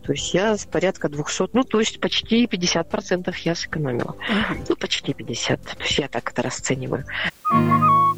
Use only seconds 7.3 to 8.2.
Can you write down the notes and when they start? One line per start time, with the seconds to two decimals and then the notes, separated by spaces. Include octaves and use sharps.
7.45 D#6
7.51 G#2 D#3 A#3 F4 C#6
7.71 C#6
7.81 D#6
7.88 C#6